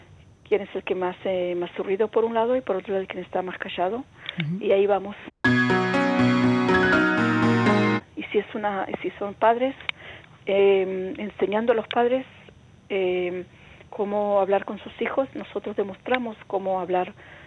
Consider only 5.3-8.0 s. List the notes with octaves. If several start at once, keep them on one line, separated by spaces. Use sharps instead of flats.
B2 G#6
F#3
C#4
B2
B2
F#3
G#6
F#6
D#4 F6
A#2
A#2
G#3